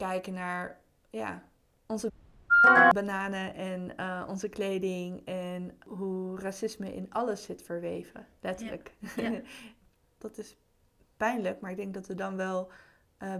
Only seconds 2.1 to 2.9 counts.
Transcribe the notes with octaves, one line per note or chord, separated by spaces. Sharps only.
F6
B3 C4 F#4
F3 E5 F#5 G#6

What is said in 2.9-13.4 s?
bananen en eh, onze kleding en hoe racisme in alles zit verweven, letterlijk. Ja. dat is pijnlijk, maar ik denk dat we dan wel eh,